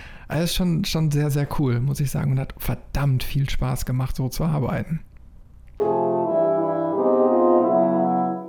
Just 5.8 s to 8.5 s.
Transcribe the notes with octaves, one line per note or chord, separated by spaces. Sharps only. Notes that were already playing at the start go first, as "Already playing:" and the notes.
Already playing: F2 C3 F3 A3 G#4
G2 E3 G3 E4
E4
B2 G#3 C4 D#4 G4
F4
C#3 F#3 B3 E4
E4